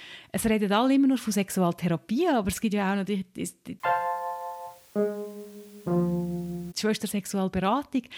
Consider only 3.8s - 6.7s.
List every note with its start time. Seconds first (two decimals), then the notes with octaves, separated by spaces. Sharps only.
3.83 C5 F5 A5 C6
4.96 G#3
5.86 D#2 F3 F4